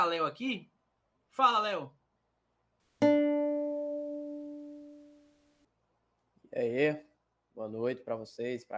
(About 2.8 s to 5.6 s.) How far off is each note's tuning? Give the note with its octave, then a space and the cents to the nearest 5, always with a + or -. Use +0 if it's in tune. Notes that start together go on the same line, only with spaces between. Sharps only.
D4 +0